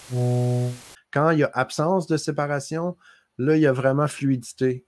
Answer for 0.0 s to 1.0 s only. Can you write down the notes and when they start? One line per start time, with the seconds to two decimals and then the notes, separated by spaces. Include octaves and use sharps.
0.11 B2